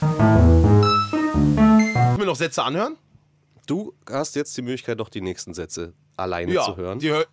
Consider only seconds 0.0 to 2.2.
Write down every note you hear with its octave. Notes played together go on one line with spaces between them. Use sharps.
D#3
A2
E2
G#2
E6
D#4
D2
A3
C7
B2